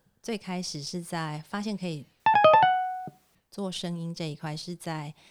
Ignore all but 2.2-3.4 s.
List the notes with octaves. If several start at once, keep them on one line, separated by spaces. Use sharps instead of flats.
A5
G#5
D#5
A5
F#5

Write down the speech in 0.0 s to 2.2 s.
最开始是在发现可以